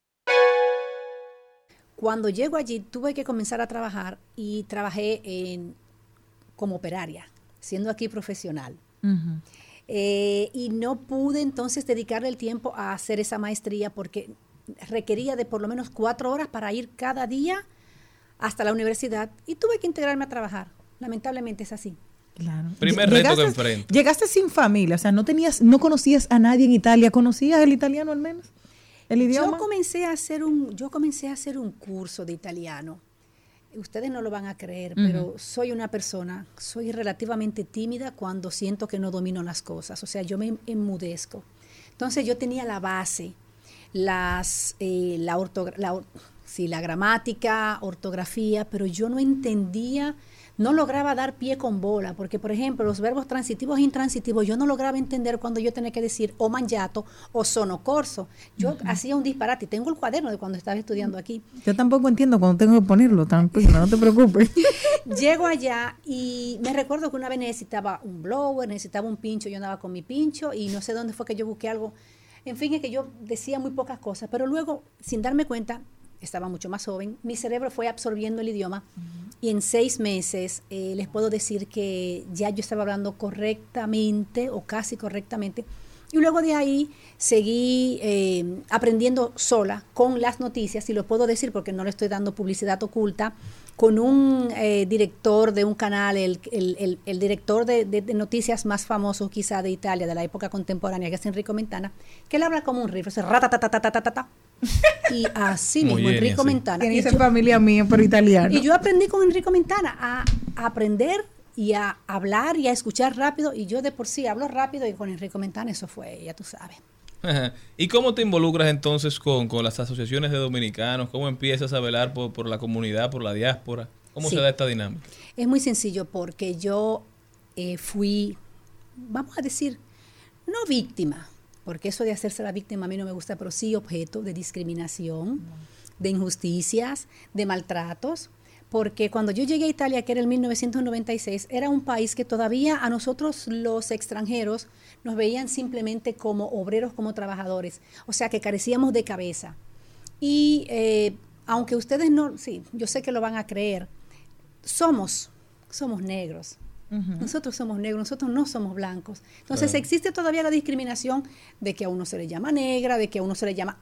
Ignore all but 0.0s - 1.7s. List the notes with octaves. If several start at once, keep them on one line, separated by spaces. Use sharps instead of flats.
B4 C#5 F#5 G#5 A6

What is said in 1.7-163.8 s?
cuando llego allí tuve que comenzar a trabajar y trabajé en, como operaria, siendo aquí profesional. Eh, y no pude entonces dedicarle el tiempo a hacer esa maestría porque requería de por lo menos cuatro horas para ir cada día hasta la universidad y tuve que integrarme a trabajar. Lamentablemente es así. Claro. Primer Lle- reto que llegaste- enfrento. Llegaste sin familia, o sea, no tenías, no conocías a nadie en Italia, ¿conocías el italiano al menos? ¿El idioma? Yo comencé a hacer un, yo comencé a hacer un curso de italiano. Ustedes no lo van a creer, pero soy una persona, soy relativamente tímida cuando siento que no domino las cosas. O sea, yo me enmudezco. Entonces yo tenía la base, las, eh, la, ortogra- la sí, la gramática, ortografía, pero yo no entendía, no lograba dar pie con bola, porque por ejemplo los verbos transitivos e intransitivos yo no lograba entender cuando yo tenía que decir o mangiato o sono corso. Yo hacía un disparate, tengo el cuaderno de cuando estaba estudiando aquí. Yo tampoco entiendo cuando tengo que ponerlo, tranquilo, no te preocupes. Llego allá y me recuerdo que una vez necesitaba un blower, necesitaba un pincho, yo andaba con mi pincho y no sé dónde fue que yo busqué algo. En fin, es que yo decía muy pocas cosas, pero luego, sin darme cuenta, estaba mucho más joven, mi cerebro fue absorbiendo el idioma y en seis meses eh, les puedo decir que ya yo estaba hablando correctamente o casi correctamente. Y luego de ahí seguí eh, aprendiendo sola con las noticias, y lo puedo decir porque no le estoy dando publicidad oculta, con un eh, director de un canal, el, el- el- director de, noticias más famoso quizá de Italia, de la época contemporánea, que es Enrico Mentana, que él habla como un rifle, o sea. Y así mismo, bien, Enrico así. Mentana. Tiene Y que ser yo- familia mía, pero italiano. y yo aprendí con Enrico Mentana a, a aprender y a hablar y a escuchar rápido. Y yo de por sí hablo rápido y con Enrico Mentana eso fue, ya tú sabes. Ajá. ¿Y cómo te involucras entonces con, con las asociaciones de dominicanos? ¿Cómo empiezas a velar por, por la comunidad, por la diáspora? ¿Cómo Sí. se da esta dinámica? Es muy sencillo porque yo eh, fui, vamos a decir, no víctima, porque eso de hacerse la víctima a mí no me gusta, pero sí objeto de discriminación, de injusticias, de maltratos. Porque cuando yo llegué a Italia, que era el 1996, era un país que todavía a nosotros los extranjeros nos veían simplemente como obreros, como trabajadores. O sea, que carecíamos de cabeza. Y eh, aunque ustedes no, sí, yo sé que lo van a creer, somos, somos negros. Nosotros somos negros, nosotros no somos blancos. Entonces Claro. existe todavía la discriminación de que a uno se le llama negra, de que a uno se le llama